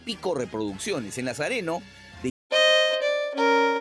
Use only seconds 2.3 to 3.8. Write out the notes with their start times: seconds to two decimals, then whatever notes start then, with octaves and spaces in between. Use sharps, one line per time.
2.51 C5 D#5
3.02 D5
3.35 C#4 A#4